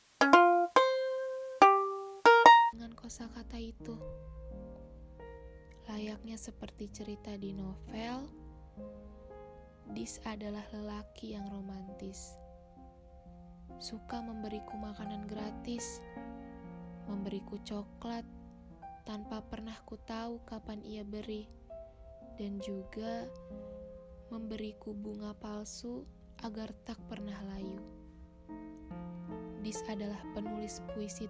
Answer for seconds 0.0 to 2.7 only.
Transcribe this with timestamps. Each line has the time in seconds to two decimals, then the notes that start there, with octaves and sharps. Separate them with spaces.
0.21 C#4
0.33 F4
0.76 C5
1.62 G4
2.26 A#4
2.46 A#5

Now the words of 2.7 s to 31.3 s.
dengan kosakata itu. Layaknya seperti cerita di novel, Dis adalah lelaki yang romantis suka memberiku makanan gratis, memberiku coklat tanpa pernah ku tahu kapan ia beri, dan juga memberiku bunga palsu agar tak pernah layu. Dis adalah penulis puisi